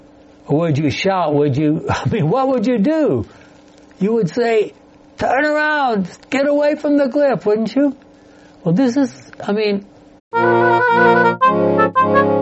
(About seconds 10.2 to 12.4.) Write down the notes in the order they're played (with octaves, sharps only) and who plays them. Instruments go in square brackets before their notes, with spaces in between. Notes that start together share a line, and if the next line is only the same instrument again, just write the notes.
[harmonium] A#2 F3 A#3 [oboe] A#4
[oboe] B4
A#4
B4
A#4
B4
[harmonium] A#2 F3 A#3 [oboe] A#4
[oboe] B4
A#4
B4
A#4
[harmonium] G#2 F3 G#3 C#4 [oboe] C5
[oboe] A4
[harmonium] G#2 F3 G#3 C#4 [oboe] C5
[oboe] C#5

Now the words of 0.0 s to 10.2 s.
Or would you shout? Would you, I mean, what would you do? You would say, turn around, get away from the cliff, wouldn't you? Well, this is, I mean,